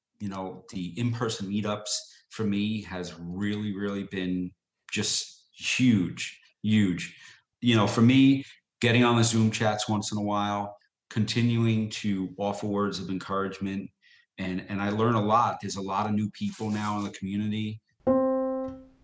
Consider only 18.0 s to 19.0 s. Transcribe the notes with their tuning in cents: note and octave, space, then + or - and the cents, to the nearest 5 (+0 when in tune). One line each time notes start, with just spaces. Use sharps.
C4 +5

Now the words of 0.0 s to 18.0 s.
you know the in-person meetups for me has really, really been just huge, huge. You know, for me, getting on the Zoom chats once in a while, continuing to offer words of encouragement, and and I learn a lot. There's a lot of new people now in the community.